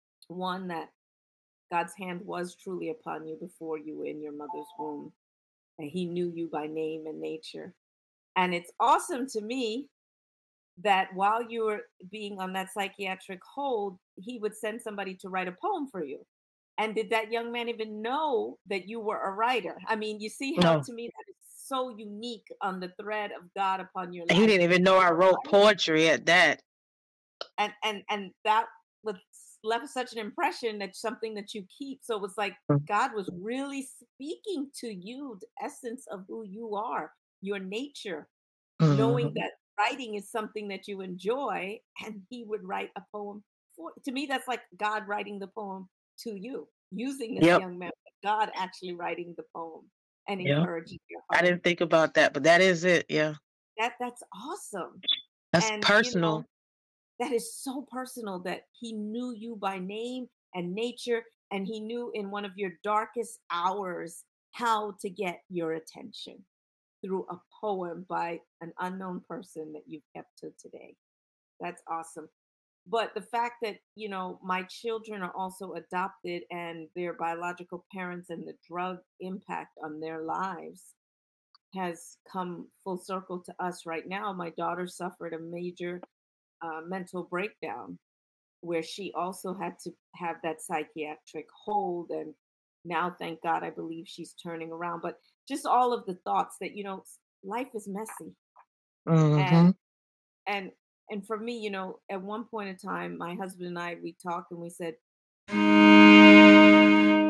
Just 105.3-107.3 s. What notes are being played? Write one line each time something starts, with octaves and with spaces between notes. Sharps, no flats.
G#3 D#4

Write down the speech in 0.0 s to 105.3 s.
one, that God's hand was truly upon you before you were in your mother's womb, and He knew you by name and nature. And it's awesome to me that while you were being on that psychiatric hold, He would send somebody to write a poem for you. And did that young man even know that you were a writer? I mean, you see how no. to me that is so unique on the thread of God upon your life. He didn't even know I wrote poetry at that. And and and that was left such an impression that something that you keep. So it was like mm. God was really speaking to you, the essence of who you are, your nature, mm-hmm. knowing that writing is something that you enjoy, and he would write a poem for to me, that's like God writing the poem to you, using this yep. young man, God actually writing the poem and yeah. encouraging your heart. I didn't think about that, but that is it. Yeah. That that's awesome. That's and, personal. You know, that is so personal that he knew you by name and nature, and he knew in one of your darkest hours how to get your attention through a poem by an unknown person that you've kept to today. That's awesome but the fact that you know my children are also adopted and their biological parents and the drug impact on their lives has come full circle to us right now my daughter suffered a major uh, mental breakdown where she also had to have that psychiatric hold and now thank god i believe she's turning around but just all of the thoughts that you know life is messy mm-hmm. and and and for me, you know, at one point in time, my husband and I, we talked and we said,